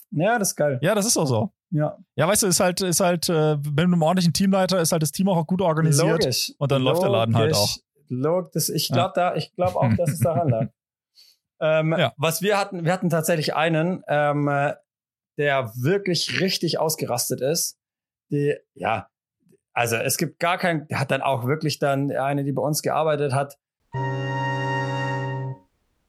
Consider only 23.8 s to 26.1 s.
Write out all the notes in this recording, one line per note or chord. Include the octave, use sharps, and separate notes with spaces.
G2 C3 C#4 A#5